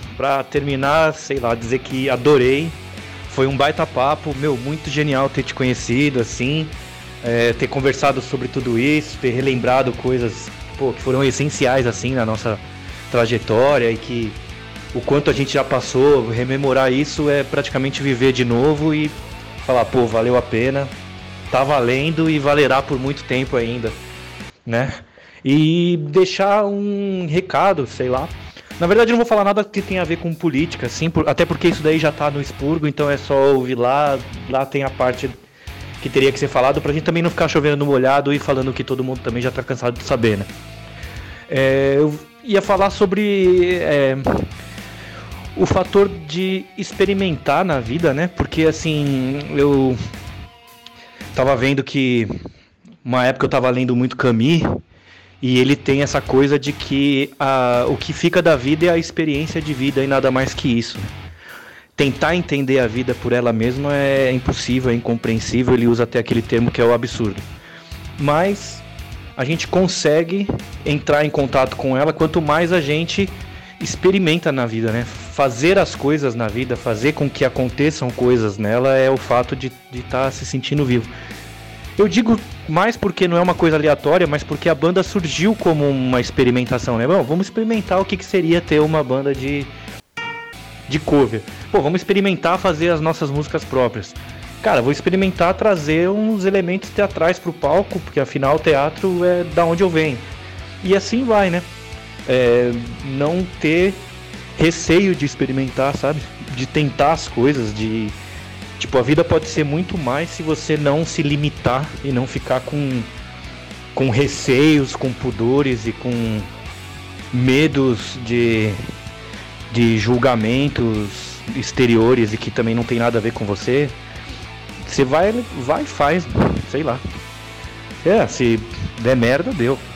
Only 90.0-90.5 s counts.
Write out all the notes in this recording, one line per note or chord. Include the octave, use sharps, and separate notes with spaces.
A#4